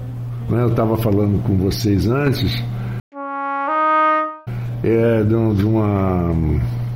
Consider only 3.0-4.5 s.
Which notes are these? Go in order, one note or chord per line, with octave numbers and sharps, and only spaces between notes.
C#4
D#4